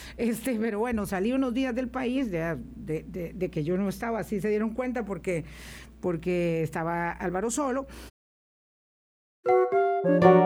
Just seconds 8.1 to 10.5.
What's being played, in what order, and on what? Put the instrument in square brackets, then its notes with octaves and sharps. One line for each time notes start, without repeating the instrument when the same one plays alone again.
[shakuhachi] F#4 [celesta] B4 F#5
[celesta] G4 [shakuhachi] F5
[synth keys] F3 D4 [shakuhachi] C#5
[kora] F#3 A#4 D5 [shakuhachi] F#4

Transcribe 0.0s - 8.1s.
Este, pero bueno, salí unos días del país de, de, de que yo no estaba, así se dieron cuenta porque, porque estaba Álvaro solo